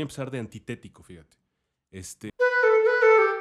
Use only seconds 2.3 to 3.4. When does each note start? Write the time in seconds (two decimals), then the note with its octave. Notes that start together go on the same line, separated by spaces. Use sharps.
2.40 B4
2.63 A4
2.83 A4
2.87 B4
3.02 A4
3.18 G4